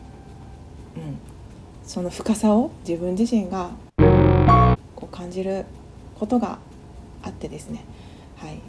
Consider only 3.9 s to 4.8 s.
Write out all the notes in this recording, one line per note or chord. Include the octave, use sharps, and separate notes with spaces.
F1 D#3 F#3
B1 F5 C#6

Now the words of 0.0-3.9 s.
んその深さを自分自身が